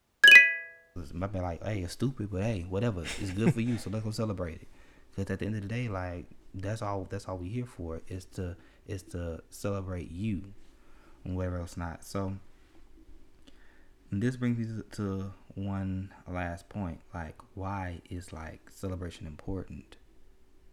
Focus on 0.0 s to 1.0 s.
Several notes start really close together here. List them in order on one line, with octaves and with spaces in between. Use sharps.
G#6 F#7 D#7 B6